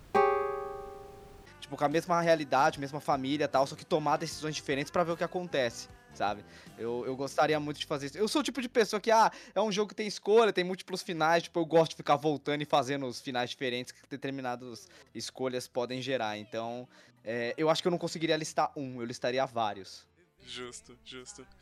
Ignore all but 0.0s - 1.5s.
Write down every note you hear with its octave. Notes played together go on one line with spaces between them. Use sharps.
G4 G#4 C#5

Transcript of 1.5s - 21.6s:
tipo, com a mesma realidade, mesma família tal, só que tomar decisões diferentes para ver o que acontece, sabe? Eu, eu gostaria muito de fazer isso. Eu sou o tipo de pessoa que, ah, é um jogo que tem escolha, tem múltiplos finais, tipo, eu gosto de ficar voltando e fazendo os finais diferentes que determinadas escolhas podem gerar. Então, é, eu acho que eu não conseguiria listar um, eu listaria vários. Justo, justo.